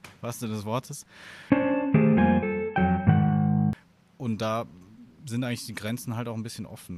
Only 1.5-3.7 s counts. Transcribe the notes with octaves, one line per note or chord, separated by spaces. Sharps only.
C#4 D4 C5
D#3 A3 G4 G#4 C5
F2 G3 A#3 F4 C5 G#5
A4
F2 F#3 G5
G#2 D#3 F#5